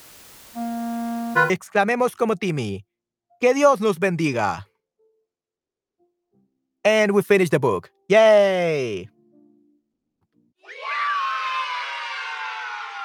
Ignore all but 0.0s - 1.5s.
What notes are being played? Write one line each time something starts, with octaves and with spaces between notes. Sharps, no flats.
A#3
D#3 F4 B4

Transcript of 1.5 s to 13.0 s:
exclamemos como Timmy, que Dios nos bendiga. And we finish the book. Yay!